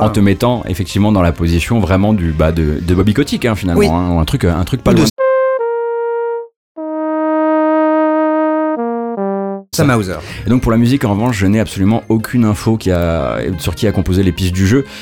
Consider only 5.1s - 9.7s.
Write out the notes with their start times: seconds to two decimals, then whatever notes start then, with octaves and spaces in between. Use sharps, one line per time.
5.19 C5
5.59 A#4
6.78 D#4
8.77 A#3
9.17 G3